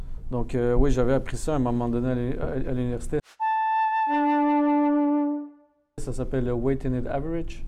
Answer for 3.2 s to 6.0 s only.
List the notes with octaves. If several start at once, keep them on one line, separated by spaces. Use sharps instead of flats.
A5
D4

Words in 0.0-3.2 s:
Donc, euh, oui, j'avais appris ça à un moment donné à l'université.